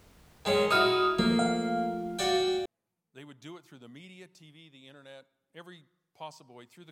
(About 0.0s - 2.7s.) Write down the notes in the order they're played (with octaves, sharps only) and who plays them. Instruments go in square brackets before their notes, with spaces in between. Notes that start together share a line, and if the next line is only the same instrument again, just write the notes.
[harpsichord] D#3 G#3 C#4
[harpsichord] D#4 E4 F#4 [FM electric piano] D#6 F6
[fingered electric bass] F3 A3 [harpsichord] A#3
[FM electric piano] F5
[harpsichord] F#4 D5 G5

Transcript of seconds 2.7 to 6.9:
They would do it through the media, TV, the internet, every possible way, through the